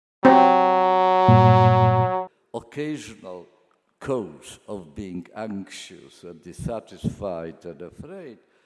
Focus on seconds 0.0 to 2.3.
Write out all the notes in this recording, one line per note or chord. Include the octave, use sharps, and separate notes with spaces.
F#3 C4
G2 A#2